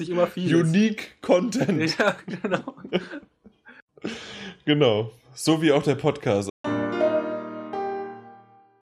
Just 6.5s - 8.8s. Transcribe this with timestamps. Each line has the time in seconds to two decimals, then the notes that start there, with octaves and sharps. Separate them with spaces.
6.64 A#2 G3 A#3 D4
6.92 F4
7.00 D#4
7.73 G4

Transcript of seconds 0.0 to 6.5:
sich immer viel Unique ist. Content. Ja, genau. genau. So wie auch der Podcast.